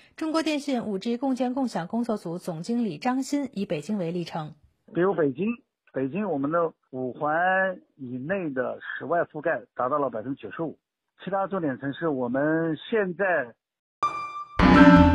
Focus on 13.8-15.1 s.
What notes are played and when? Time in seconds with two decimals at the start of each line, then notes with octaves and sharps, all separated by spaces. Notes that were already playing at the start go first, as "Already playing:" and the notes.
14.03 D6
14.59 G2 A#2 F3 F#3 C4
14.74 C#4 D4 E6 G6
14.96 E2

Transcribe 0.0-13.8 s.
中国电信 5G 共建共享工作组总经理张鑫以北京为例称。比如北京，北京我们的五环以内的室外覆盖达到了百分之九十五，其他重点城市我们现在